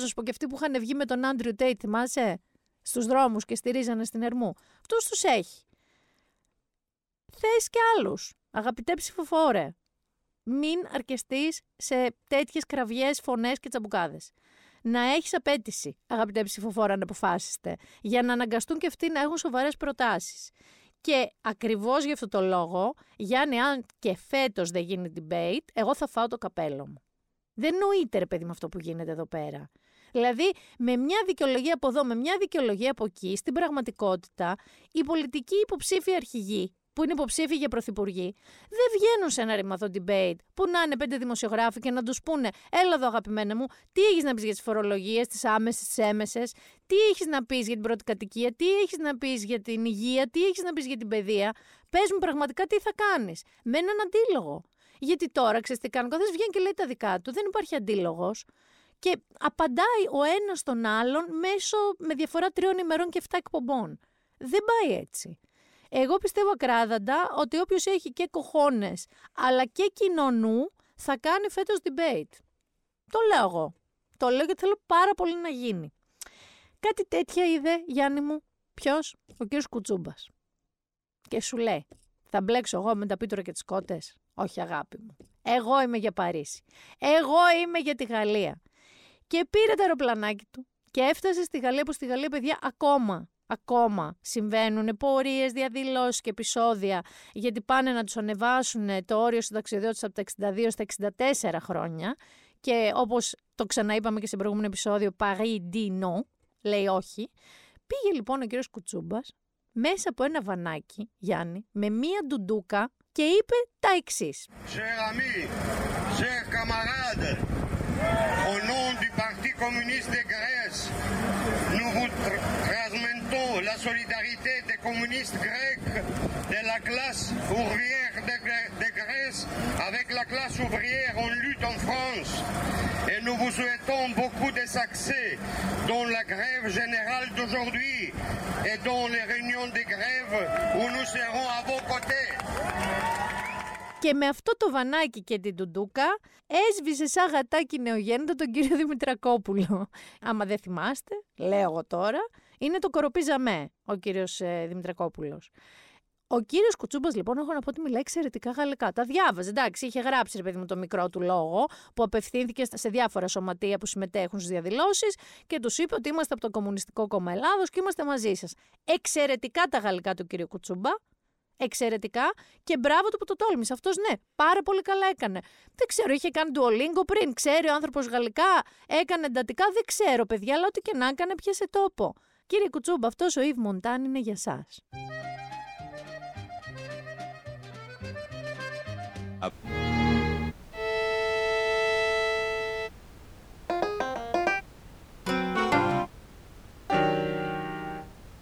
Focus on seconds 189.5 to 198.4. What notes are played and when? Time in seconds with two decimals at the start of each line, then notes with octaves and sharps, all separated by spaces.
189.66 D#2 A#2 G#4
190.76 A4 E5
193.70 F4
193.82 G#4
194.00 C4
194.16 A#3
194.34 F4
194.47 G4
195.26 F#3 C4 B4
195.55 A3 F#4 A#4
195.72 C2 G#2 G3 D4 F4 C#5
195.89 C#2 C3
196.90 D#3 F#3 D4 G4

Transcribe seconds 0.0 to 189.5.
σα πω, και αυτοί που είχαν βγει με τον Άντριου Τέιτ, θυμάσαι, στους δρόμους και στηρίζανε στην Ερμού. Αυτούς τους έχει. Θες και άλλους. Αγαπητέ ψηφοφόρε, μην αρκεστείς σε τέτοιες κραυγές, φωνές και τσαμπουκάδες. Να έχεις απέτηση, αγαπητέ ψηφοφόρα, να αποφάσιστε, για να αναγκαστούν και αυτοί να έχουν σοβαρές προτάσεις. Και ακριβώς γι' αυτό το λόγο, Γιάννη, αν και φέτος δεν γίνει debate, εγώ θα φάω το καπέλο μου. Δεν νοείται, ρε παιδί, με αυτό που γίνεται εδώ πέρα. Δηλαδή, με μια δικαιολογία από εδώ, με μια δικαιολογία από εκεί, στην πραγματικότητα, οι πολιτικοί υποψήφοι αρχηγοί που είναι υποψήφοι για πρωθυπουργοί, δεν βγαίνουν σε ένα ρημαδό debate που να είναι πέντε δημοσιογράφοι και να τους πούνε: Έλα εδώ, αγαπημένα μου, τι έχεις να πεις για τις φορολογίες, τις άμεσες, τις έμεσες, τι έχεις να πεις για την πρώτη κατοικία, τι έχεις να πεις για την υγεία, τι έχεις να πεις για την παιδεία. Πες μου πραγματικά τι θα κάνεις. Με έναν αντίλογο. Γιατί τώρα, ξέρεις τι κάνω, καθένα βγαίνει και λέει τα δικά του, δεν υπάρχει αντίλογος. Και απαντάει ο ένας τον άλλον μέσω με διαφορά τριών ημερών και 7 εκπομπών. Δεν πάει έτσι. Εγώ πιστεύω ακράδαντα ότι όποιος έχει και κοχώνες αλλά και κοινωνού θα κάνει φέτος debate. Το λέω εγώ. Το λέω γιατί θέλω πάρα πολύ να γίνει. Κάτι τέτοια είδε, Γιάννη μου, ποιος, ο κύριος Κουτσούμπας. Και σου λέει, θα μπλέξω εγώ με τα πίτρωα και τις κότες; Όχι, αγάπη μου. Εγώ είμαι για Παρίσι. Εγώ είμαι για τη Γαλλία. Και πήρε το αεροπλανάκι του και έφτασε στη Γαλλία που στη Γαλλία, παιδιά, ακόμα ακόμα συμβαίνουν πορείες, διαδηλώσεις και επεισόδια γιατί πάνε να τους ανεβάσουν το όριο συνταξιδιώτης από τα 62 στα 64 χρόνια και όπως το ξαναείπαμε και σε προηγούμενο επεισόδιο Paris dit non, λέει όχι. Πήγε λοιπόν ο κύριος Κουτσούμπας μέσα από ένα βανάκι, Γιάννη, με μία ντουντούκα και είπε τα εξής. Cher ami, cher camarade, au nom du Parti communiste de Grèce, nous vous transmettons la solidarité des communistes grecs, de la classe ouvrière de, Grèce avec la classe ouvrière en lutte en France. Et nous vous souhaitons beaucoup de succès dans la grève générale d'aujourd'hui et dans les réunions de grève où nous serons à vos côtés. Και με αυτό το βανάκι και την τουντούκα έσβησε σαν γατάκι νεογέννητο τον κύριο Δημητρακόπουλο. Άμα δεν θυμάστε, λέω εγώ τώρα, είναι το κοροπίζαμε ο κύριος ε, Δημητρακόπουλος. Ο κύριος Κουτσούμπας, λοιπόν, έχω να πω ότι μιλάει εξαιρετικά γαλλικά. Τα διάβαζε. Εντάξει, είχε γράψει, ρε παιδί μου, το μικρό του λόγο που απευθύνθηκε σε διάφορα σωματεία που συμμετέχουν στις διαδηλώσεις και τους είπε ότι είμαστε από το Κομμουνιστικό Κόμμα Ελλάδος και είμαστε μαζί σας. Εξαιρετικά τα γαλλικά του κύριου Κουτσούμπα. Εξαιρετικά και μπράβο του που το τόλμησε. Αυτός ναι, πάρα πολύ καλά έκανε. Δεν ξέρω, είχε κάνει του Ολίγκο πριν. Ξέρει ο άνθρωπος γαλλικά, έκανε εντατικά. Δεν ξέρω, παιδιά, αλλά ό,τι και να έκανε, πιάσε τόπο. Κύριε Κουτσούμπα, αυτός ο Ιβ Μοντάν είναι για εσά. À